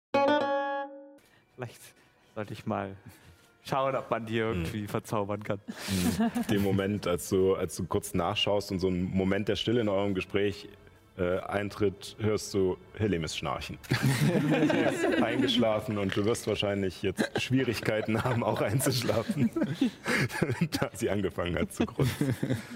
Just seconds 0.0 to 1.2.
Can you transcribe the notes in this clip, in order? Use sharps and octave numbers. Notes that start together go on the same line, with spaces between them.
C#4
D4
C#4